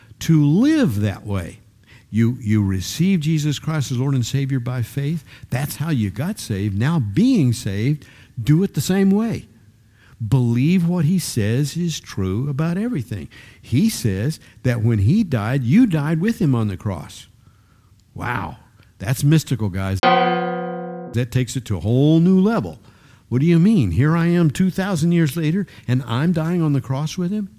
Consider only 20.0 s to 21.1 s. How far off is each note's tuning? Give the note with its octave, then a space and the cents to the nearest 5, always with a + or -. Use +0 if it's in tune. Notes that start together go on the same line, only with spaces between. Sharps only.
F3 +15 B3 +0 F#5 +45